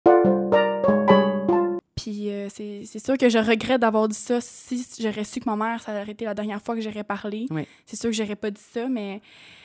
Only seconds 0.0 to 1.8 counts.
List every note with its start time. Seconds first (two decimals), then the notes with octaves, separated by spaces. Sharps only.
0.06 F4 A4 D5 F#5
0.25 G3 C5
0.52 A#4 D5 A#5
0.84 G#3 C#5
1.08 G3 G#4 C#5 G#5 A5 B5
1.49 F4 A5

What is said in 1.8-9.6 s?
Puis euh, c'est sûr que je regrette d'avoir dit ça. Si j'aurais su que ma mère, ça aurait été la dernière fois que j'aurais parlé, Oui. c'est sûr que j'aurais pas dit ça, mais